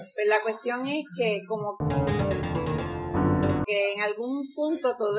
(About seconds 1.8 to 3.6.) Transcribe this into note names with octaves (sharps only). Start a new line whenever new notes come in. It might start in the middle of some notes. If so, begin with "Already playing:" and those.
Already playing: F1 D#2 D3
C#3 C#4
G#2 G#3
G2 G3
F#2 F#3
F2 F3
E2 E3
D#2 D#3
F2 F3
G1 F#2 D3
G3
F#3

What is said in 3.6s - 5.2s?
que en algún punto todo